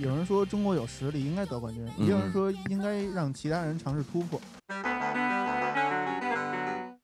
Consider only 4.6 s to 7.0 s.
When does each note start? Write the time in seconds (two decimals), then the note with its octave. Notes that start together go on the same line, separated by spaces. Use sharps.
4.70 G3
4.84 D2 B3
4.99 D2
5.14 D3 B3
5.29 G3
5.45 D2
5.60 D2
5.75 D3 C#4
5.91 F#3
6.05 G2 C#4
6.20 G2 B3
6.31 A#3
6.35 D3 B3
6.51 F#3
6.65 G2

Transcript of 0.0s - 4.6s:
有人说中国有实力，应该得冠军；也有人说应该让其他人尝试突破，